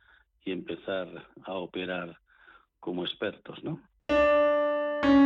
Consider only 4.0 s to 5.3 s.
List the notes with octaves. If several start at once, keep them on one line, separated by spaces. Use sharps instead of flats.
D4
C#4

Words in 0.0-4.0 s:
y empezar a operar como expertos, ¿no?